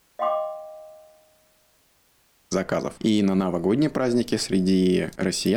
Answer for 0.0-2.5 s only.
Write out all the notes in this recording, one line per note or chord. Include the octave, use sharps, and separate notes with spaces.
D#5 F5 G5 C6 D6